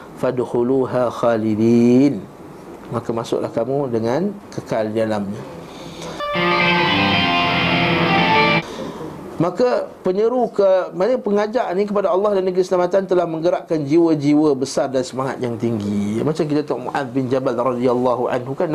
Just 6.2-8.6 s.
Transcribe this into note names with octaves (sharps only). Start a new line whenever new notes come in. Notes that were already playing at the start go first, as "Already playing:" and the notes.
Already playing: D5
F3
D5
F3 C5
C5
B4
G2
C5
F2 F4
E3
E3
F2
G4
A2 A4
D5
E3